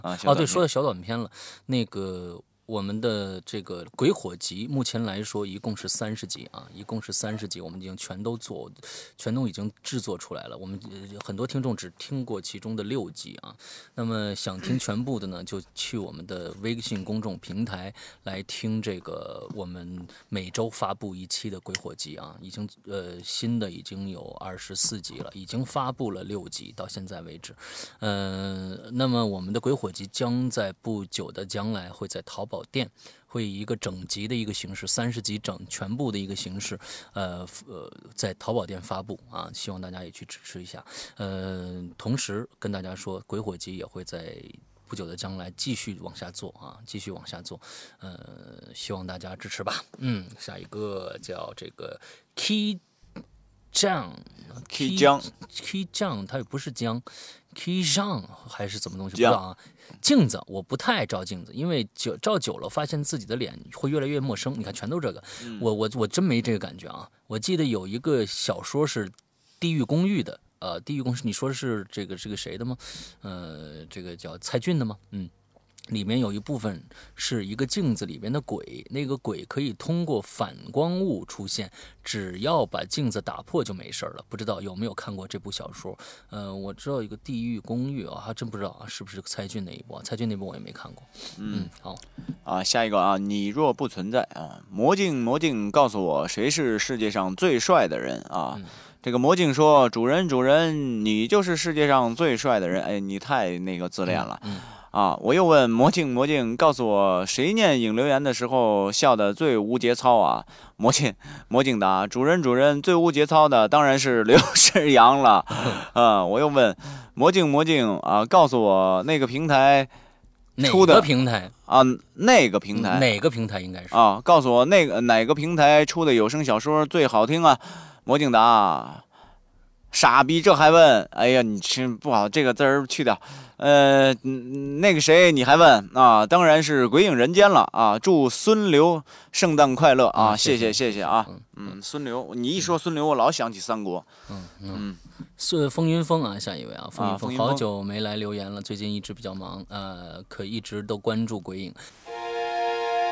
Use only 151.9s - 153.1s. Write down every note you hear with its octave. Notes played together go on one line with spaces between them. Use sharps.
F4 A#4 F5 G#5